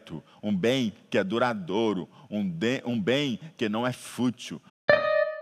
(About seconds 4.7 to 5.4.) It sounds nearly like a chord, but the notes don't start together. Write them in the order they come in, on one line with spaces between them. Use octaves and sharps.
D5 D#5 D#6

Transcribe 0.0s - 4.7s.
um bem que é duradouro, um, de, um bem que não é fútil.